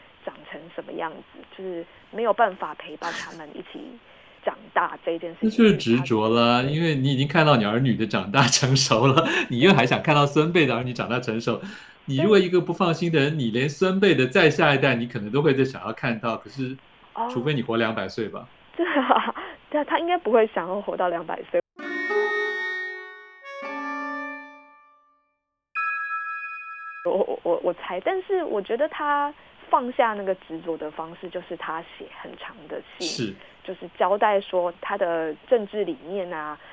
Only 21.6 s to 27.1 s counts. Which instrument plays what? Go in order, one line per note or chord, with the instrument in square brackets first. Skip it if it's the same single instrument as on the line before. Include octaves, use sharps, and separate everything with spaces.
[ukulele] D4 F4 [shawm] F#4
[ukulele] G#4 A5
[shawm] C#5
[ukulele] C#4 A5 [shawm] D5
[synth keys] E6 G#6 D#7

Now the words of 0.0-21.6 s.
长成什么样子，就是没有办法陪伴他们一起长大这件事情，那就是执着了，因为你已经看到你儿女的长大成熟了，你又还想看到孙辈的儿女长大成熟。你如果一个不放心的人，你连孙辈的再下一代，你可能都会在想要看到。可是，除非你活两百岁吧。对啊，对啊，他应该不会想要活到两百岁。